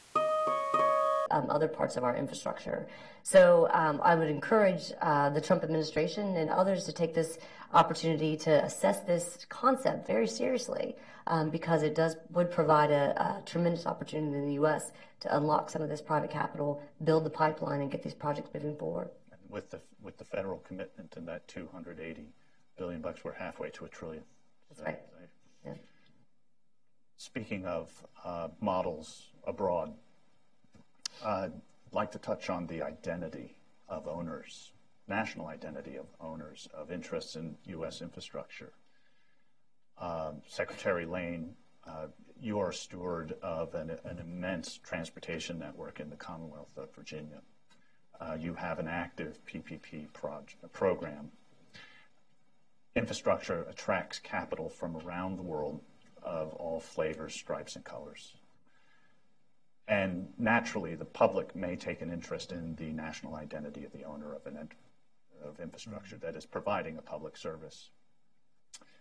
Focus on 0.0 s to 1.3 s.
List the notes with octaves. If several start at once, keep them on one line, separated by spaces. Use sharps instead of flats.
D#5
C#5
D#5
C#5